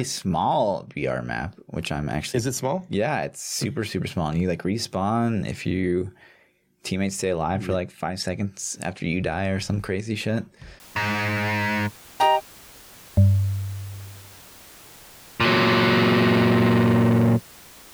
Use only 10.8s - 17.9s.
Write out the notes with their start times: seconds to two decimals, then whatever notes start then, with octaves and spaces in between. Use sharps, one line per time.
10.96 G#2
12.20 G4 D#5 G5 A#5
13.17 G2
15.40 A#2 F#3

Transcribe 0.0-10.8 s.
small VR map, which I'm actually Is it small? Yeah, it's super super small. And you like respawn if you teammates stay alive for like five seconds after you die or some crazy shit.